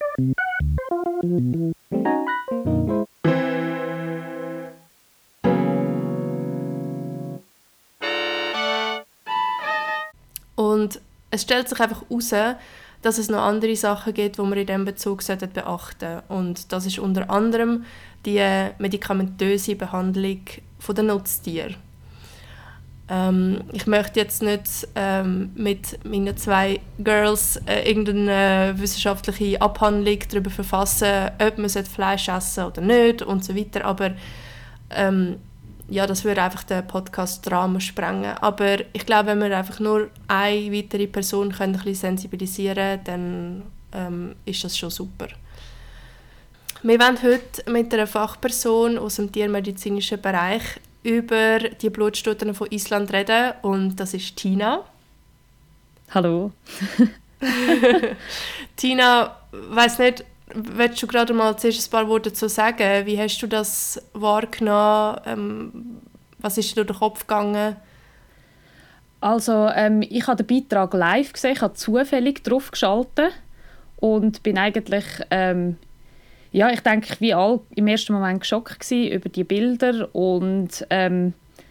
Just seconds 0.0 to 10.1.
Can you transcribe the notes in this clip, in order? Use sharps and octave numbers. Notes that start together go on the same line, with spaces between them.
D5
C3
F#5
D2
C5
F4
F4
F3
B2
E3
E3 G3 A3 C4
C#4 D#4 F#4 G#5 A#5
B5 F#6 A#6
A#3 C5
F2 A#2 D3 A#3 D#4
G#3 E4 C5
E3 C4
C#3 E3 F#3 A#3 B3 C#4
G#2 F4 A4 D5 F#5 A#5
A3 D5 F#5
A5 B5
D#5 A5